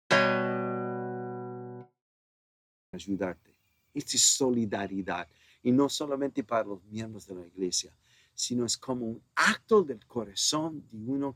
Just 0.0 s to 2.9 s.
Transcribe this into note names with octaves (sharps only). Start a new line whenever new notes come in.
B2 G3 C#5 D#5